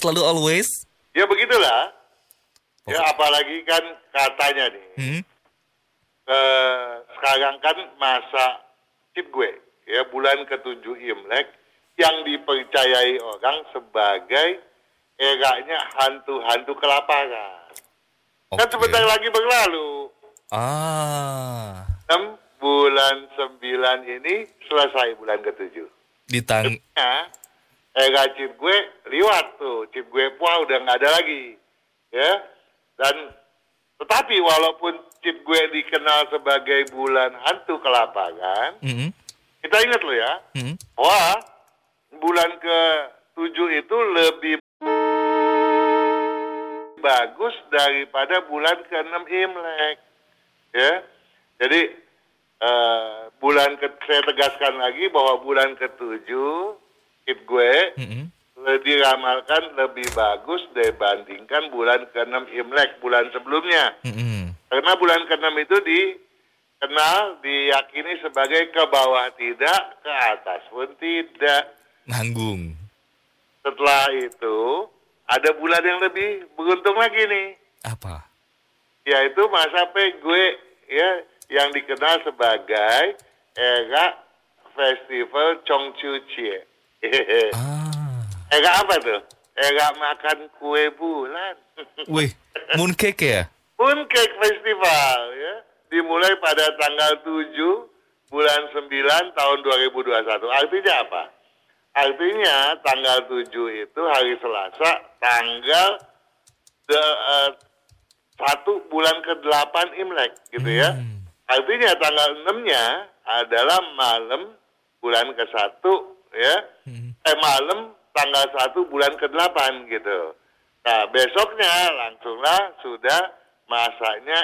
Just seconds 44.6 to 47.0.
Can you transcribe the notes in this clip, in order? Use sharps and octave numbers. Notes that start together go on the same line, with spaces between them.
D#4 A4